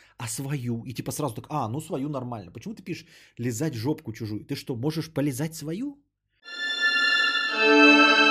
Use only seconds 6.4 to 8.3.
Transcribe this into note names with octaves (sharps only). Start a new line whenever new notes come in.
F6 A6
A3 D4 A4 E6 G6